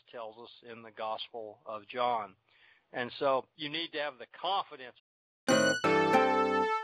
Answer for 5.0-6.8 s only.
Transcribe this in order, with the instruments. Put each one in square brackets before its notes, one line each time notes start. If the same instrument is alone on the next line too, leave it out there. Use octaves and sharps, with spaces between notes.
[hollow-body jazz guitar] A2 D#3 C4 [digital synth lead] F#6
[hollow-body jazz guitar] G2 E3 G3 [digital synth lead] A4
[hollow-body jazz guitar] G2 C4 G5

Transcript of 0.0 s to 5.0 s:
tells us in the Gospel of John. And so you need to have the confidence